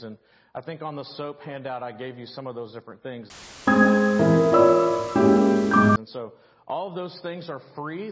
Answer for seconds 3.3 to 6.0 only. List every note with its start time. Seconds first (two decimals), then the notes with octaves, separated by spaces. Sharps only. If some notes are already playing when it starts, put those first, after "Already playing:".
3.67 G#3 C4 D#6 G#6
4.19 E3 E4 A#4
4.52 F4 A#4 C#5 D5 B5 E6
5.15 G#3 A#3 C#4 E4 F#4 G4
5.71 G#2 D6 G6